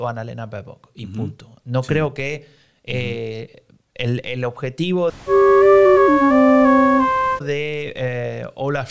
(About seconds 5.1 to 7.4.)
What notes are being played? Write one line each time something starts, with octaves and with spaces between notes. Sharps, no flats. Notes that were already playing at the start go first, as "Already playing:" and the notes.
G4 C#5
D5
F#4
G4 C#5
D4
C#4
C4 D5
C#5
C5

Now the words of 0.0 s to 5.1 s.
o Annalena Baerbock, y punto. No creo que eh, el, objetivo